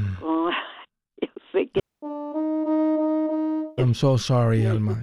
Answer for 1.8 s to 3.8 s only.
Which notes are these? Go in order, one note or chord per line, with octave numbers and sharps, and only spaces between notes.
D4
D#4
D#4
D#4
D#4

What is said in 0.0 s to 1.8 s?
Oh, yo sé que...